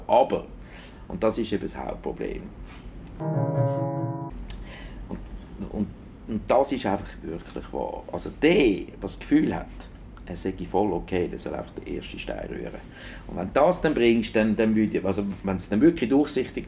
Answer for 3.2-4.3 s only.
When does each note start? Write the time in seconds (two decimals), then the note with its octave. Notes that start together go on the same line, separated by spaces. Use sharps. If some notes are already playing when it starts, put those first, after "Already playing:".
Already playing: D#3 E3 G3
3.33 C#3
3.55 C#3
3.75 E3
3.97 E3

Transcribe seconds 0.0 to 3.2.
Aber, und das ist eben das Hauptproblem.